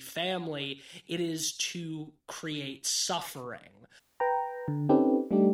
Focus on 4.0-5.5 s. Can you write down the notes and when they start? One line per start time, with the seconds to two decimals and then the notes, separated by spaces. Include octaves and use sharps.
4.20 B4 G5 A#5
4.68 D3
4.89 C4 C#4 D#4 G4 A4 B4
5.31 G3 A3 D4 D#4 G4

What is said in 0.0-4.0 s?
family it is to create suffering